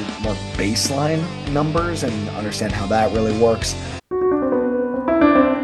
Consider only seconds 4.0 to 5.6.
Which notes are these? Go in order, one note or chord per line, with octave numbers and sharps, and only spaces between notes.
F#4
F#4
D4
C4
B3
C4
E4
D4
C4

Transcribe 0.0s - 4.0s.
more baseline numbers and understand how that really works.